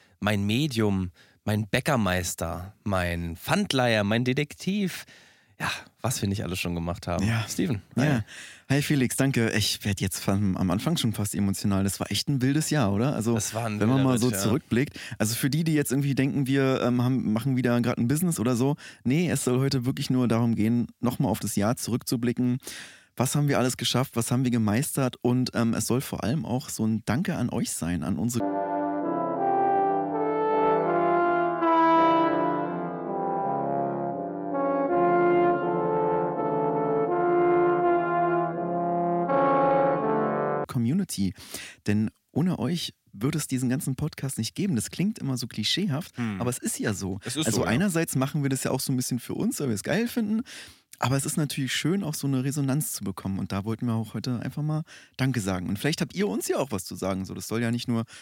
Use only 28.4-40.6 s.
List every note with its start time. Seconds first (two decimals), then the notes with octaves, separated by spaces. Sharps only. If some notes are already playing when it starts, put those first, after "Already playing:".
Already playing: G2 F3 D4
29.01 F2 C#3 F3 E4
29.38 G4
29.74 G2 E3
30.10 A4
30.47 G2 E3
30.83 F4
31.21 E2 E3
31.58 E4
31.94 G2 D3 F3
32.31 F3
32.67 F2 E3
33.04 G3
33.40 C#2 C#3 F3
34.13 G2 F3
34.50 C#4
34.87 D2 C#3 F3 F4
35.59 E2 D3 F3 A4
36.33 D2 C#3 E3 A4
36.70 A4
37.06 E2 D3 F3 F4
37.80 E2 E3 F4
38.52 C#2 C#3 F3
39.25 E2 D3 F3 C#4
39.99 G2 D3 F3 A3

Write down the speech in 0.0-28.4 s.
mein Medium, mein Bäckermeister, mein Pfandleier, mein Detektiv. Ja, was wir nicht alles schon gemacht haben. Ja. Steven. Hi. Ja. Hi Felix, danke. Ich werde jetzt am Anfang schon fast emotional. Das war echt ein wildes Jahr, oder? Also, Das war ein wenn man mal so Ritt, ja. zurückblickt. Also für die, die jetzt irgendwie denken, wir ähm, haben, machen wieder gerade ein Business oder so. Nee, es soll heute wirklich nur darum gehen, nochmal auf das Jahr zurückzublicken. Was haben wir alles geschafft? Was haben wir gemeistert? Und ähm, es soll vor allem auch so ein Danke an euch sein, an unsere